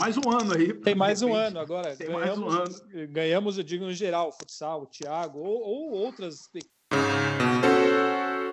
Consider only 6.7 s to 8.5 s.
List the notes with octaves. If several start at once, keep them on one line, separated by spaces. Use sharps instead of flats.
G#2 C#3
B2
C#4 F#4 A4 C5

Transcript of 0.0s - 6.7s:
mais um ano aí. Tem mais um ano agora. Tem ganhamos, mais um ano. Ganhamos, eu digo, no geral, futsal, o Thiago, ou, ou outras